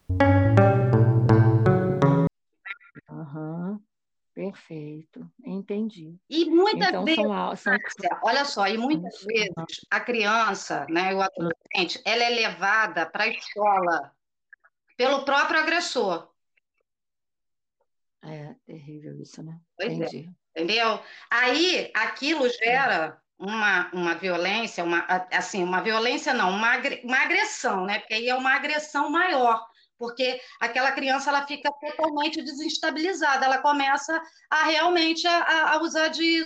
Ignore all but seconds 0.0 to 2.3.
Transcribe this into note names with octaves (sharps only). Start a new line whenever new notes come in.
F#2
G2 C#4
A2
G3
B2
A2
A2
C#3 F#3
C#3 E3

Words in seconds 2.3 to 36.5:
Uhum. Perfeito, entendi. E muitas então, vezes, são, são... olha só, e muitas vezes a criança, né, o adolescente, ela é levada para a escola pelo próprio agressor. É terrível isso, né? Pois é, entendi. É, entendeu? Aí aquilo gera uma, uma violência, uma, assim, uma violência não, uma, uma agressão, né? Porque aí é uma agressão maior, porque aquela criança ela fica totalmente desestabilizada, ela começa a realmente a, a usar de